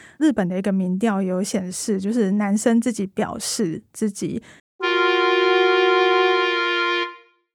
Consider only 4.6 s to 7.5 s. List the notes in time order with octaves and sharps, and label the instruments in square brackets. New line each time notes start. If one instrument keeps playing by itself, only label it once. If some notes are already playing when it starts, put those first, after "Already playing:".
[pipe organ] F4 A#4 [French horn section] F#4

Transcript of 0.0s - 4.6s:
日本的一个民调有显示，就是男生自己表示自己。